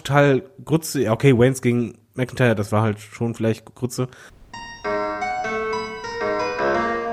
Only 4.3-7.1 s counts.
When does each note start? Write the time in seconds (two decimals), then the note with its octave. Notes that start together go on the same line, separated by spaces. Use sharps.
4.54 A#5
4.85 G#2
5.21 F#5
5.44 A3
5.73 B5
6.04 A#4
6.21 G#2
6.39 B4
6.59 C#2
6.75 A#3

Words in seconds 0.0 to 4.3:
total Grütze. Okay, Waynes gegen McIntyre, das war halt schon vielleicht Grütze.